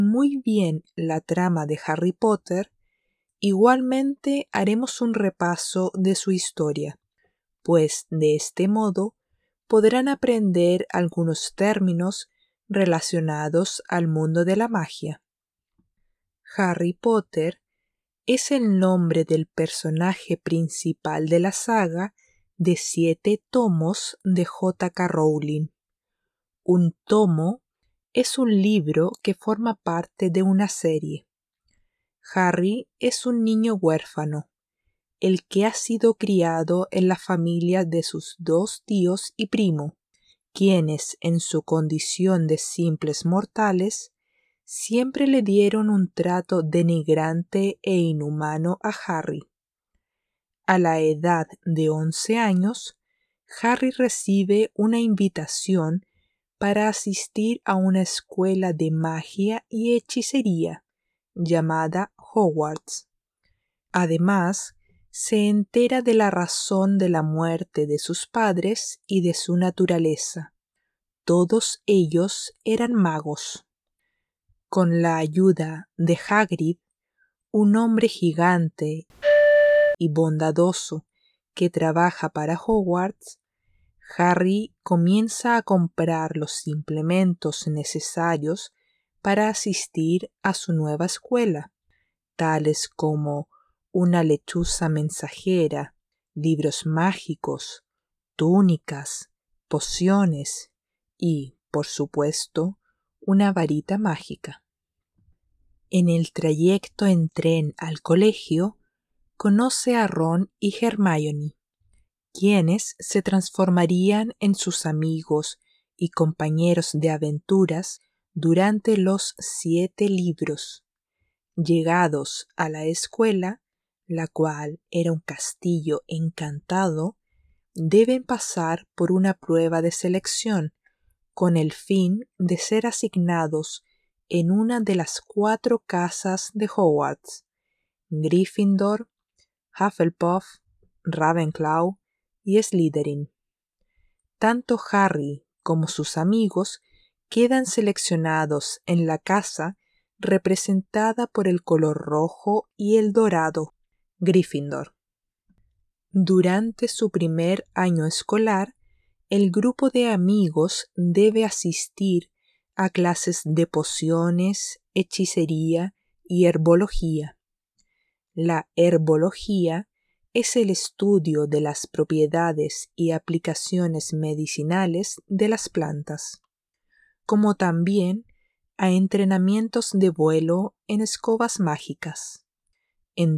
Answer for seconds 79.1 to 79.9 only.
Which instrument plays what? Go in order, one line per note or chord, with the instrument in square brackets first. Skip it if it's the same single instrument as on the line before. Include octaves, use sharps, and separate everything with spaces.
[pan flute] D5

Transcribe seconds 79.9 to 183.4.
y bondadoso que trabaja para Hogwarts, Harry comienza a comprar los implementos necesarios para asistir a su nueva escuela, tales como una lechuza mensajera, libros mágicos, túnicas, pociones y, por supuesto, una varita mágica. En el trayecto en tren al colegio, conoce a Ron y Hermione, quienes se transformarían en sus amigos y compañeros de aventuras durante los siete libros. Llegados a la escuela, la cual era un castillo encantado, deben pasar por una prueba de selección con el fin de ser asignados en una de las cuatro casas de Hogwarts, Gryffindor, Hufflepuff, Ravenclaw y Slytherin. Tanto Harry como sus amigos quedan seleccionados en la casa representada por el color rojo y el dorado, Gryffindor. Durante su primer año escolar, el grupo de amigos debe asistir a clases de pociones, hechicería y herbología. La herbología es el estudio de las propiedades y aplicaciones medicinales de las plantas, como también a entrenamientos de vuelo en escobas mágicas. En